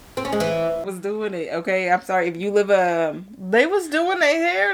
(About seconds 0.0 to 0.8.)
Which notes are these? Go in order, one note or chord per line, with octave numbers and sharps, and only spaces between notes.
C4
C#4
G#3
E3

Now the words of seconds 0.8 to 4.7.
was doing it. Okay, I'm sorry if you live um. They was doing their hair.